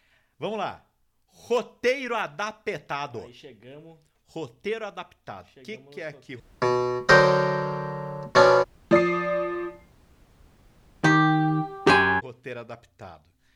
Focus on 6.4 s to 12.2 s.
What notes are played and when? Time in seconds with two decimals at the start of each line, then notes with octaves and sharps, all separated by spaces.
6.62 B2
7.09 D3 F#3 A#4 C5 D#5 G5
8.35 B2 F3 B3 C#4 D4
8.91 F3 D5 D#6 C7
11.04 D#3 G4
11.87 F#2 G4 G5 G#5 C6